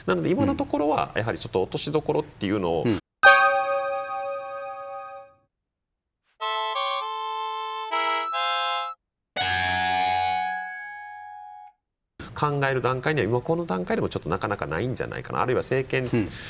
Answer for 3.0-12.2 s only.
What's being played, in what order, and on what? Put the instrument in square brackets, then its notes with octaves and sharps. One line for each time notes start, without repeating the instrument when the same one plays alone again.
[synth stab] C#5 G5 D#6 [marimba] G6
[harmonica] A4 E5 [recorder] C6
[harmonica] C#5 G5 D6
A4
[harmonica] E4 G#4 A#4 [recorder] E6
[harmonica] C5 F5 G#5
[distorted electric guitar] F#5 G#5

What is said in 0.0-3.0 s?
なので今のところはやはりちょっと落としどころっていうのを